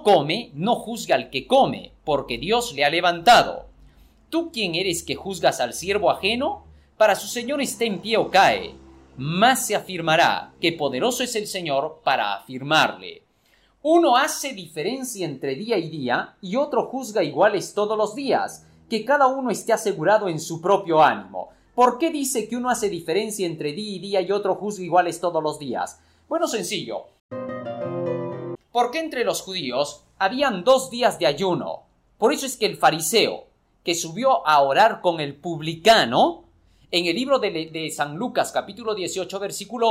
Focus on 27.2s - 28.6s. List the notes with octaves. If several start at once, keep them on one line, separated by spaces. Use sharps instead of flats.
B2 G3 C5 D#5
C5 D#5
D5 F5
C3 F3 C5 D#5
B4 D5
C3 F3 D#4 G4